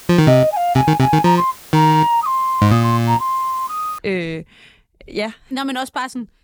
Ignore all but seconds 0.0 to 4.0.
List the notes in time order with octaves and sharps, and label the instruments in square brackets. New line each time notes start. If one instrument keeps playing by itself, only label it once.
[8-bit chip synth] F3
D#3
[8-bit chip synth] C3 [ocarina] D#5
[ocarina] G#5
F5
[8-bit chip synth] C3 [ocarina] G#5
[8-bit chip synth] D#3
[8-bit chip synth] C3 [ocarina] G#5
[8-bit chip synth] D#3
[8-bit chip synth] F3 [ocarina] A#5
[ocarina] C6
[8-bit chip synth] D#3 [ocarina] A#5
[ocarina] D#6
C6
[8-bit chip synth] G#2
[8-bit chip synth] A#2 [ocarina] D#6
[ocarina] C6
A#5
C6
D#6